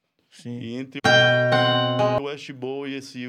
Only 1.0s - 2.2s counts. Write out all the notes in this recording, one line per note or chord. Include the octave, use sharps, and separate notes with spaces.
B2 G5
C4 F#5
G#3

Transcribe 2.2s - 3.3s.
o West Bowl e esse